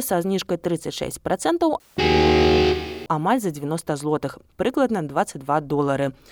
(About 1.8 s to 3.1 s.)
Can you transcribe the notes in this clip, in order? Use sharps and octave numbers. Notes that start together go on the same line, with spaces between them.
D#2 F#4 G#4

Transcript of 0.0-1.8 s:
са зніжкай 36 процентаў